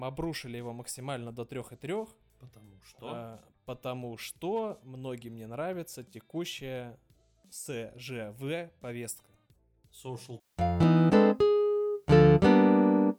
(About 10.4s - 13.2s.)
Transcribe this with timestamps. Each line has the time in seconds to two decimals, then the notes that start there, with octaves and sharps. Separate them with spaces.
10.58 F2 F5
10.80 E3 B3 D4 D#4
11.12 G#3 C4 D4 A4 B4
11.40 G#4
12.08 D2 D3 F3 A4
12.42 G3 A#3 B3 D4